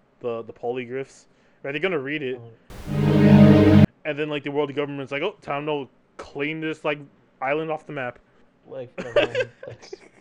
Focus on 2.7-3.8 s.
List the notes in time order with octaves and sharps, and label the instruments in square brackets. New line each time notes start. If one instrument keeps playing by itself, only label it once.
[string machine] G2 D3 G#3 D#4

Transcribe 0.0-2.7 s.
the the polygriffs. Right? They're gonna read it, Oh,